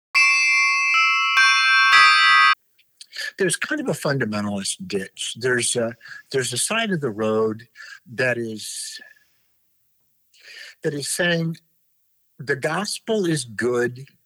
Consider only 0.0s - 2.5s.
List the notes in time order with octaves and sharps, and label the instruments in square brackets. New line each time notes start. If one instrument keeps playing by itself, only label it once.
[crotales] C#6 C7 D7 E7
E6
C#6 G6 D7 D#7
D#6 E6 G#6 B6 D7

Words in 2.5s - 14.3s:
There's kind of a fundamentalist ditch. There's a there's a side of the road that is that is saying the gospel is good